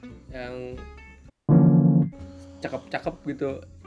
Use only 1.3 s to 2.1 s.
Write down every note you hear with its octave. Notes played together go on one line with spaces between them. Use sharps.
D3 E3 F3 A#3 C#4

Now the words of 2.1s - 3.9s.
cakep-cakep gitu.